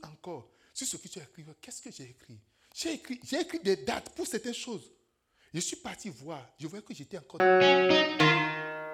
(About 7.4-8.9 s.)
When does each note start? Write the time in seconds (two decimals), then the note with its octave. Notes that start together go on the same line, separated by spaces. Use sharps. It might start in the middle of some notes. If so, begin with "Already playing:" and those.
Already playing: F#3
7.62 C#4
7.90 D#4
8.20 D#3 F4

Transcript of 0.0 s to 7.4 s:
encore sur ce que tu as écrit. Qu'est-ce que j'ai écrit? J'ai écrit, des dates pour certaines choses. Je suis parti voir. Je voyais que j'étais encore